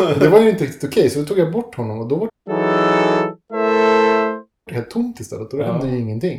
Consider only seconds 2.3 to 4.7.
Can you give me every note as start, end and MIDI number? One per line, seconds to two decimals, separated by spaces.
2.49 3.29 52
2.49 3.29 54
2.49 3.29 63
2.49 3.29 68
2.49 3.29 69
3.53 4.38 57
3.53 4.38 64
3.53 4.38 69
3.53 4.38 70
3.53 4.38 72
3.53 4.38 76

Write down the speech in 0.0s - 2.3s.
Det var ju inte riktigt okej, så då tog jag bort honom och då var